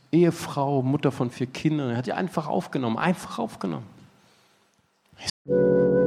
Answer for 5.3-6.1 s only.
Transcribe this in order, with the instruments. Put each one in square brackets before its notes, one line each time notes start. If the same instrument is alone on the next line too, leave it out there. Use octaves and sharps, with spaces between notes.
[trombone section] D2 C#3 F#3 [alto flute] B4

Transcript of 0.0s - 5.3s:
Ehefrau, Mutter von vier Kindern, hat die einfach aufgenommen, einfach aufgenommen. Ich